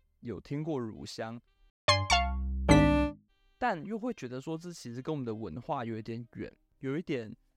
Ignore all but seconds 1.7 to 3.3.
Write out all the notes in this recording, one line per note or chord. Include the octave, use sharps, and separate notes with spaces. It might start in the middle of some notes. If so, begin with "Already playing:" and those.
G2 D5 G#5 C6
C2 F5 A5 C#6
G#1 D4 B6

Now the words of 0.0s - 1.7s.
有听过乳香，